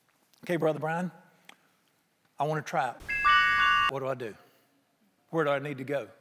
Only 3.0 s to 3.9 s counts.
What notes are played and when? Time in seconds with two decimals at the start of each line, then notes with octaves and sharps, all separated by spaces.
3.09 G#6 C7 E7
3.25 D6 F#6 A#6 C#7 F#7
3.58 C#6 F#6 F7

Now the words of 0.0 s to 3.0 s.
Okay, Brother Brian, I want to try it.